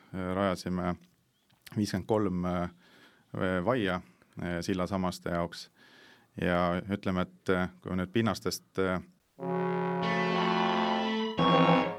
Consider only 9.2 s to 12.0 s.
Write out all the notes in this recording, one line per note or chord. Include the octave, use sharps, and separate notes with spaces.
C#3 F3 F#4
A3
F2 B5
G#2 E3 F3 C4 C#5